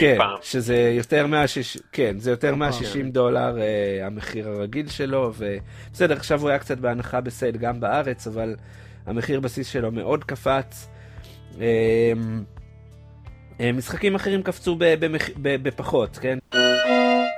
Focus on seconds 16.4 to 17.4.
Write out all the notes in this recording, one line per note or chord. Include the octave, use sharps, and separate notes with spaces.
B2 D#5 F#6
B3 F5